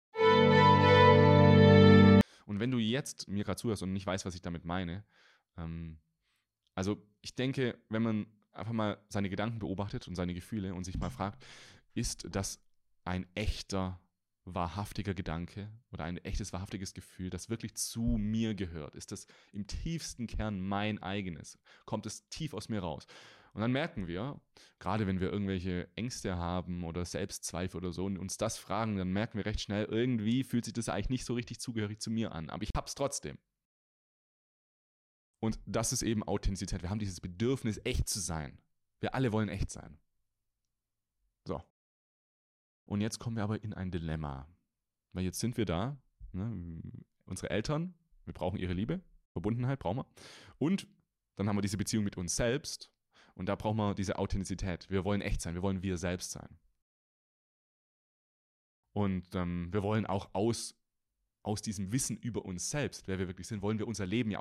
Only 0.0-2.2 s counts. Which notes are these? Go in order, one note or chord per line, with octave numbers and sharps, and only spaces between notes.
G2 D3 G3 A#3 A4 B4
A4 B4
A4 B4
A4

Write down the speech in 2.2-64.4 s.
Und wenn du jetzt mir gerade zuhörst und nicht weißt, was ich damit meine, ähm, also ich denke, wenn man einfach mal seine Gedanken beobachtet und seine Gefühle und sich mal fragt, ist das ein echter wahrhaftiger Gedanke oder ein echtes wahrhaftiges Gefühl, das wirklich zu mir gehört? Ist das im tiefsten Kern mein eigenes? Kommt es tief aus mir raus? Und dann merken wir, gerade wenn wir irgendwelche Ängste haben oder Selbstzweifel oder so und uns das fragen, dann merken wir recht schnell, irgendwie fühlt sich das eigentlich nicht so richtig zugehörig zu mir an, aber ich hab's trotzdem. Und das ist eben Authentizität. Wir haben dieses Bedürfnis, echt zu sein. Wir alle wollen echt sein. So. Und jetzt kommen wir aber in ein Dilemma. Weil jetzt sind wir da, ne, unsere Eltern, wir brauchen ihre Liebe, Verbundenheit brauchen wir. Und dann haben wir diese Beziehung mit uns selbst. Und da brauchen wir diese Authentizität. Wir wollen echt sein, wir wollen wir selbst sein. Und ähm, wir wollen auch aus, aus diesem Wissen über uns selbst, wer wir wirklich sind, wollen wir unser Leben ja